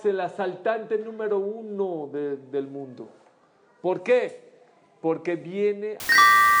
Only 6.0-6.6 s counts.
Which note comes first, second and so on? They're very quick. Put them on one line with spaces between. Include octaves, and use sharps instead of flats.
A#6 G6 B6 D6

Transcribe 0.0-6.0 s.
el asaltante número uno de- del mundo. ¿Por qué? Porque viene